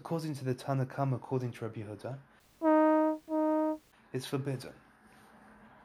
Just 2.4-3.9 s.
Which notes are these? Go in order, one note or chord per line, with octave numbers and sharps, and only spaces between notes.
D#4
D#4